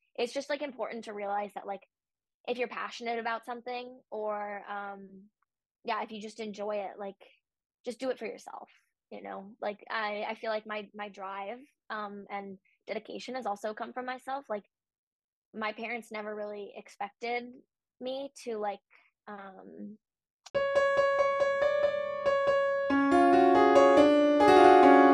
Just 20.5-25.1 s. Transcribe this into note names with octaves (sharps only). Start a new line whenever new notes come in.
C#5
C#5
C#5
C#5
C#5
D5
D5
C#5
C#5
C#4
F4
F#4
G#4
C#5
D4
G#4
F#4
F4
F#4
C#4